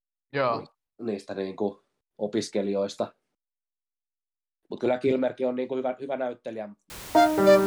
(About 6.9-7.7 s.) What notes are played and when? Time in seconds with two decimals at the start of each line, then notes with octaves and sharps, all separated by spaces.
7.15 D#4 F5
7.38 G3
7.45 D5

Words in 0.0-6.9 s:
Joo. niistä niin kuin opiskelijoista. Mutta kyllä Kilmerkin on niin kuin hyvä, hyvä näyttelijä,